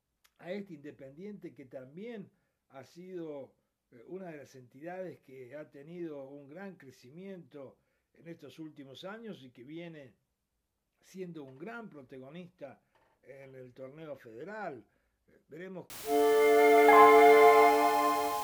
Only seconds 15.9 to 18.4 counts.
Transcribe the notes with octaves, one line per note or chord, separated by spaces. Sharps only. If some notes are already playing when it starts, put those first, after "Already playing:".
D4 A4 F5
G#5 C6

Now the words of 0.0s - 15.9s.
a este Independiente que también ha sido eh, una de las entidades que ha tenido un gran crecimiento en estos últimos años y que viene siendo un gran protagonista en el torneo federal. Veremos